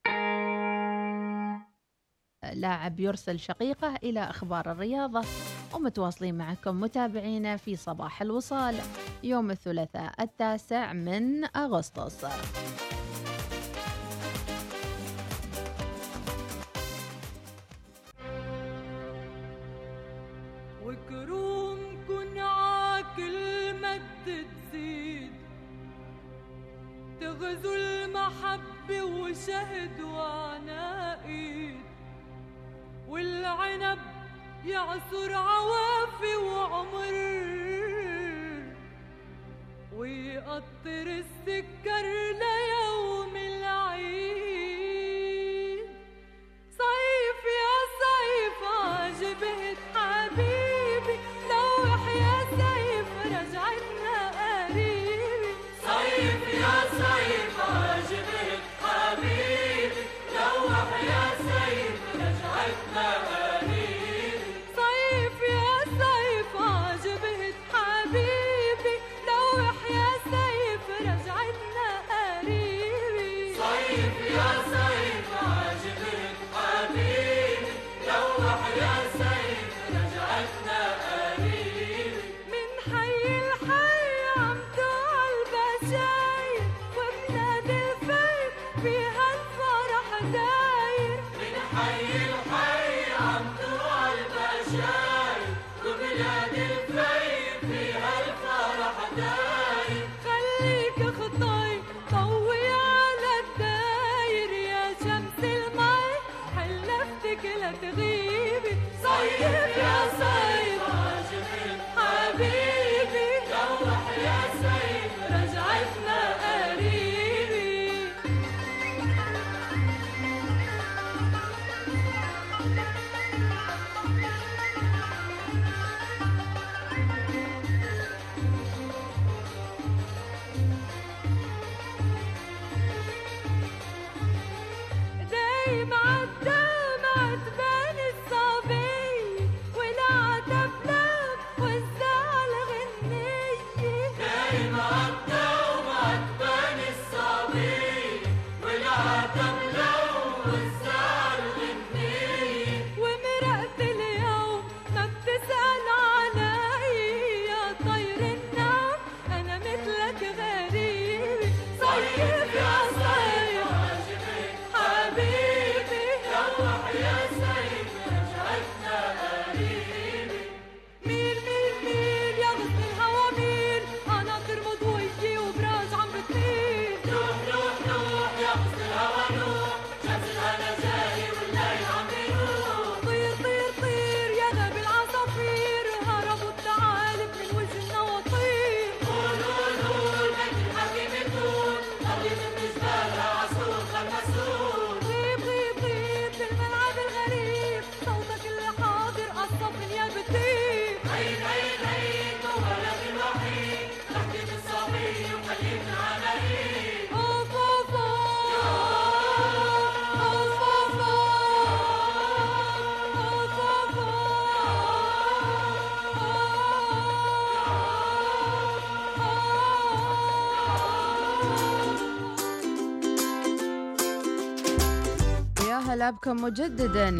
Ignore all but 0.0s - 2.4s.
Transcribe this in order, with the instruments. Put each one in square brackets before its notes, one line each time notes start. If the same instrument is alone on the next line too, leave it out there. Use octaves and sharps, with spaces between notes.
[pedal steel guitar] G#3 A#4